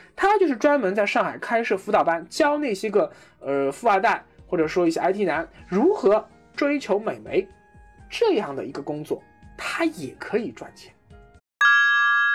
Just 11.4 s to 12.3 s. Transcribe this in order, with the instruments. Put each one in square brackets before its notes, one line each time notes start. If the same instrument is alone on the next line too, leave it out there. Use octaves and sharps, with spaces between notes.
[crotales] D6 F6 G#6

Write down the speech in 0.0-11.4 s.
他就是专门在上海开设辅导班，教那些个 呃富二代或者说一些 IT 男如何 追求美眉，这样的一个工作，他也可以赚钱。